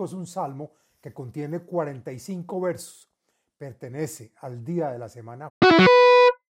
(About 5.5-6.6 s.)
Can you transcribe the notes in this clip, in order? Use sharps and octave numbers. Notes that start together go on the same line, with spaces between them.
F#4
E4
F#3
B4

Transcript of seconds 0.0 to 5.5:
es un salmo que contiene 45 versos. Pertenece al día de la semana